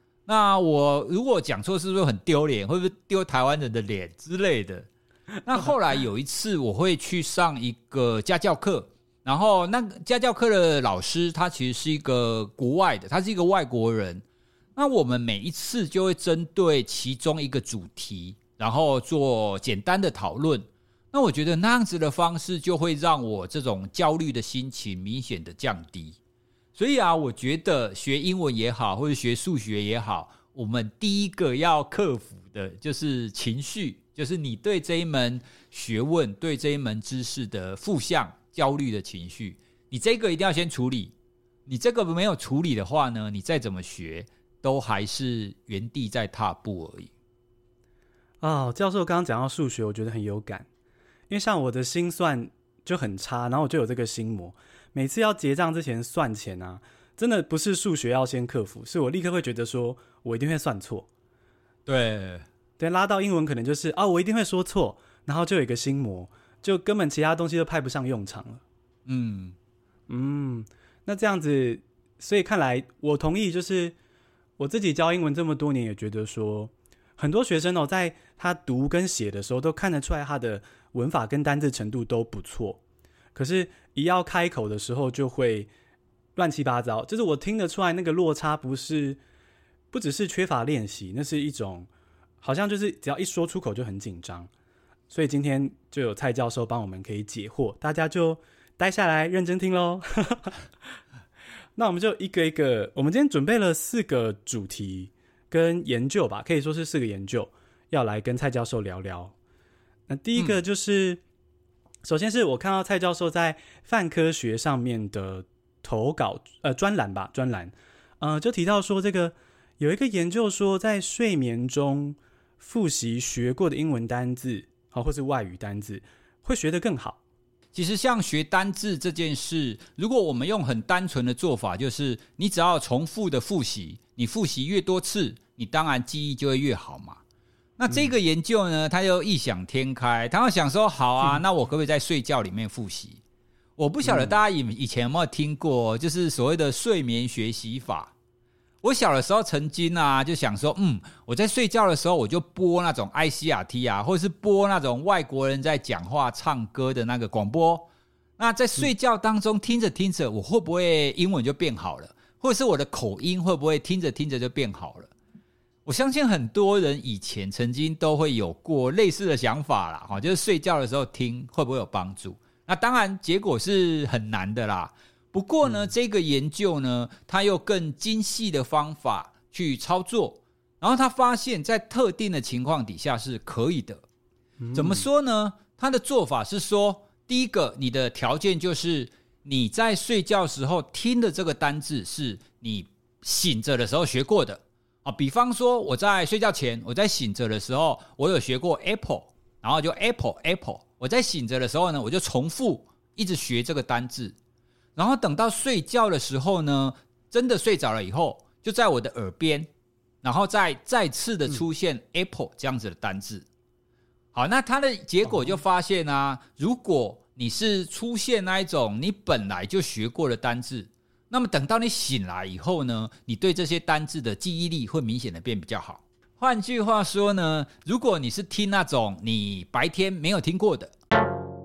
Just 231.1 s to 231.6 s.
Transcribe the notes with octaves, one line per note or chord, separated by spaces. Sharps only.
F#2 C#3 F3 A3